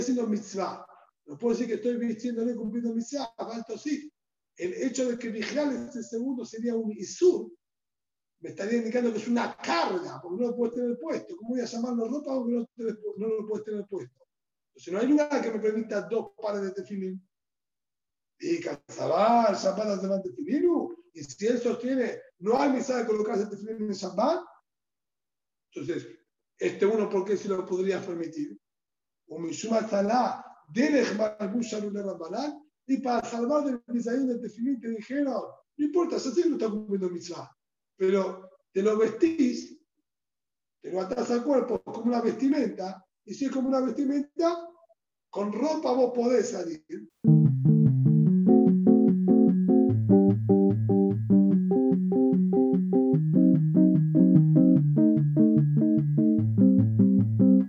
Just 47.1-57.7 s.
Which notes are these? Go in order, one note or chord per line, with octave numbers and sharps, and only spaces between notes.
D#3 A3
C3
D#3 A3
C3
D#3 A3
F#3
A3 C4 F#4
F#3
A3 C4 F#4
F#3
A3 C4 F#4
F#3
A3 C4 F#4
A2
G3 D4 G4
A2
G3 D4 G4
A2
G3 D4 G4
A2
G3 D4 G4
F#3
C4 G4
F#3
C4 G4
F#3
C4 G4
F#3
C4 G4
D#3
F#3 C4 D#4
D#3
F#3 C4 D#4
D#3
F#3 C4 D#4
D#3
F#3 C4 D#4
D3
A3 D#4
D3
A3 D#4
D3
A3 D#4
D3
A3 D#4
A2
G3 C4
A2
G3 C4
A2
G3 C4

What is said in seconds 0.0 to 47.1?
haciendo mitzvah. No puedo decir que estoy vistiendo y cumpliendo mitzvah, Balto Sif el hecho de que vigilar este segundo sería un isur, me estaría indicando que es una carga, porque no lo puedes tener puesto. ¿Cómo voy a llamarlo ropa porque no, no lo puedes tener puesto? Entonces no hay lugar que me permita dos pares de tefilín. Y Kazabar, Shabbat de tefilín. Y si él sostiene, no hay necesidad de colocarse tefilín en Shabbat, entonces, este uno, ¿por qué se lo podría permitir? O Mishuma Talá, Derech Malbusha Lule Rabbanán, y para salvar del Misaín del Tefilín te dijeron, no importa, sé que no está cumpliendo mitzvah, pero te lo vestís, te lo atás al cuerpo como una vestimenta, y si es como una vestimenta, con ropa vos podés salir,